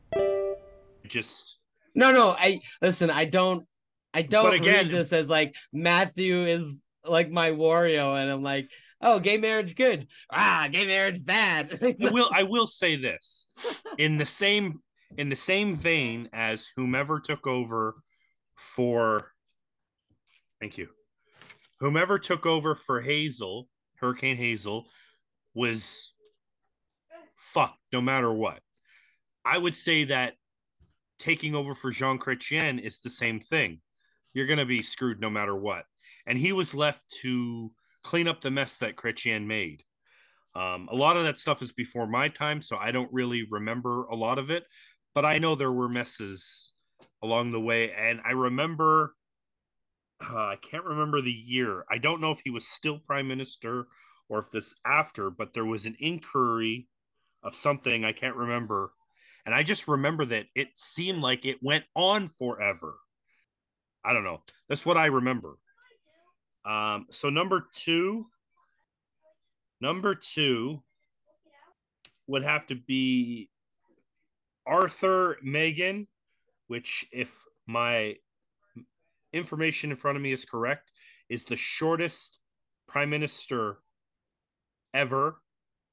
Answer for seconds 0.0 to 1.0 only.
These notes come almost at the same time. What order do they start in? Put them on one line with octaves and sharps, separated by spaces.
E5 G4 D5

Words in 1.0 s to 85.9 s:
just No, no. I listen. I don't. I don't But again- read this as like Matthew is like my Wario, and I'm like, oh, gay marriage good. Ah, gay marriage bad. I will I will say this in the same in the same vein as whomever took over for thank you whomever took over for Hazel Hurricane Hazel was fucked no matter what I would say that taking over for Jean Chrétien is the same thing you're going to be screwed no matter what and he was left to clean up the mess that Chrétien made um, a lot of that stuff is before my time, so I don't really remember a lot of it. But I know there were messes along the way, and I remember. Uh, I can't remember the year. I don't know if he was still prime minister or if this after, but there was an inquiry of something I can't remember, and I just remember that it seemed like it went on forever. I don't know. That's what I remember. Um, so number two, Number two would have to be Arthur Meighen, which, if my information in front of me is correct, is the shortest prime minister ever.